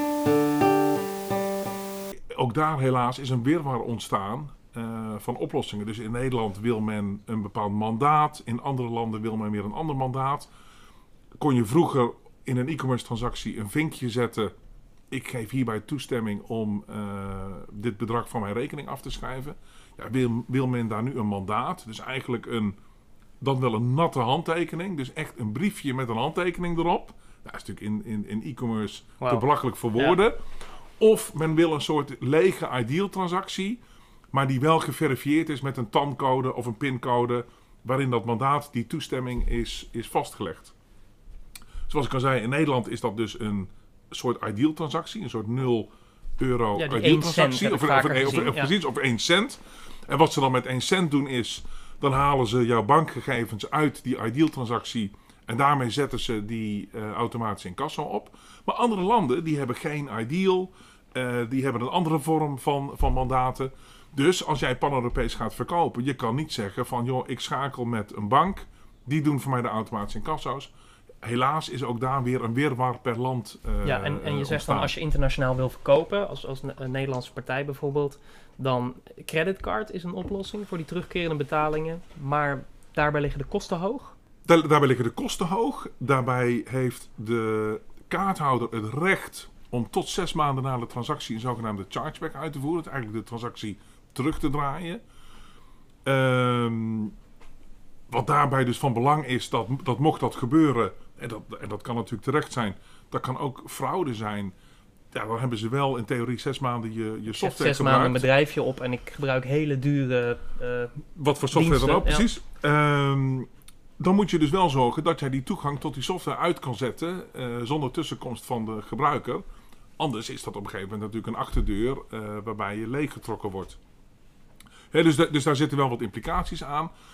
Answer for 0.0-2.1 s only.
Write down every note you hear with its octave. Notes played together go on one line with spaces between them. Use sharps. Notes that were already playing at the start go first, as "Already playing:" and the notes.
Already playing: D4
D3
G4
G3
G3
G3